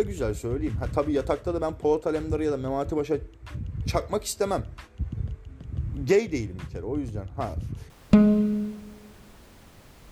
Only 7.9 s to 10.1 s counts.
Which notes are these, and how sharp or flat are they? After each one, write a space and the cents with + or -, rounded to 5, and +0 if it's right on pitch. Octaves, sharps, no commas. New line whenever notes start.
G#3 +20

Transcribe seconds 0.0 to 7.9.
güzel söyleyeyim. Ha, tabii yatakta da ben Polat Alemdar'ı ya da Memati Baş'a çakmak istemem. Gay değilim bir kere o yüzden. Ha